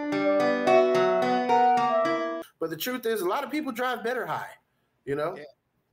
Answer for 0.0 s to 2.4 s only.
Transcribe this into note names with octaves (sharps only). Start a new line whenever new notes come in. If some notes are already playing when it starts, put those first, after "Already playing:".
Already playing: D4
G3
D5
B3
F#4 E5
F#3
B3
A#4 F#5
A#3
E5
E4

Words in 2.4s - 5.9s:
But the truth is, a lot of people drive better high. You know, yeah.